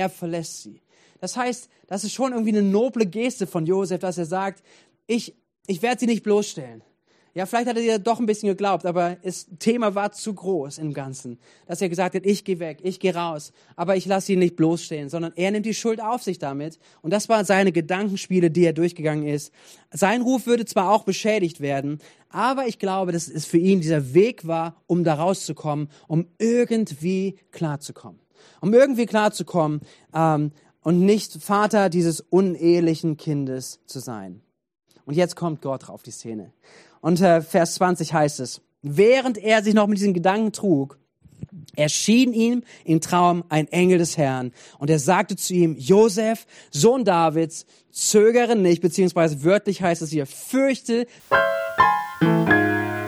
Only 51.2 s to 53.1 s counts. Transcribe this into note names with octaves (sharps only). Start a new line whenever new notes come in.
C#5 E5 C6 F6 G6
G#5 B5 C6 A6
E3 A3
G#2 F4 G#6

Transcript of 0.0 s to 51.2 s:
er verlässt sie. Das heißt, das ist schon irgendwie eine noble Geste von Josef, dass er sagt, ich, ich werde sie nicht bloßstellen. Ja, vielleicht hat er dir doch ein bisschen geglaubt, aber das Thema war zu groß im Ganzen, dass er gesagt hat, ich gehe weg, ich gehe raus, aber ich lasse ihn nicht bloßstehen, sondern er nimmt die Schuld auf sich damit. Und das waren seine Gedankenspiele, die er durchgegangen ist. Sein Ruf würde zwar auch beschädigt werden, aber ich glaube, dass es für ihn dieser Weg war, um da rauszukommen, um irgendwie klarzukommen. Um irgendwie klarzukommen ähm, und nicht Vater dieses unehelichen Kindes zu sein. Und jetzt kommt Gott auf die Szene. Und äh, Vers 20 heißt es, während er sich noch mit diesen Gedanken trug, erschien ihm im Traum ein Engel des Herrn und er sagte zu ihm, Josef, Sohn Davids, zögere nicht, beziehungsweise wörtlich heißt es hier, fürchte